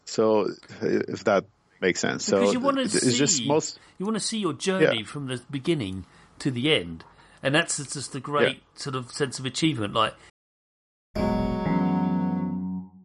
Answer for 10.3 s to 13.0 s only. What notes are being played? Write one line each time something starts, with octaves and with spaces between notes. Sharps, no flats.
E1 A#1 F#3 G#3 B3
F#2 E3 F3 B3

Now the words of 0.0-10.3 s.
So if that makes sense. because so you want to see just most you want to see your journey Yeah. from the beginning to the end and that's just a great sort of sense of achievement. Like